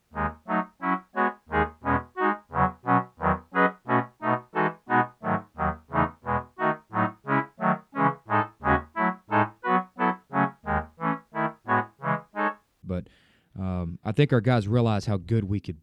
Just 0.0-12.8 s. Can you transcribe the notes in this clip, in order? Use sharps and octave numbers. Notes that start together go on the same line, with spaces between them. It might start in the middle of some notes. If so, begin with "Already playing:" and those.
D#2 D#3 G#3
F#3 A3 D#4
F#3 C#4 E4
G#3 B3 F#4 C#5
D#2 D#3 G#3 D#4 G#4
E2 B2 G#3 C#4
G#3 D#4 F#4
E2 C#3 F#3
B2 F#3 C#4
E2 D#3 F#3
F#3 C#4 G#4 B4 D#5
B2 A3 C#4 F#4
B2 A3 D#4
E3 G#3 D#4 F#4 A4
B2 G#3 B3 D#4 F#4
G#2 D#3 F#3 A3
D#2 D#3 F#3
E2 C#3 E3 A3 D#4
E2 B2 G#3
D#3 A3 D#4 F#4
A2 F#3 A3 D#4
C#3 G#3 C#4 E4
D#3 F#3 A3
C#3 E3 G#3 C#4
A2 G#3 D#4 A4
D#2 C#3 G#3 C#4 F#4
F#3 A3 E4
A2 G#3 D#4 A4
F#3 B3 F#4 B4
F#3 B3 E4 A4
C#3 F#3 A3 C#4
D#2 D#3 G#3
E3 A3 C#4
D#3 A3 E4
A2 G#3 B3 F#4 C#5
C#3 E3 G#3
G#3 D#4 A4 C#5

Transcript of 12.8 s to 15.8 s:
But um, I think our guys realize how good we could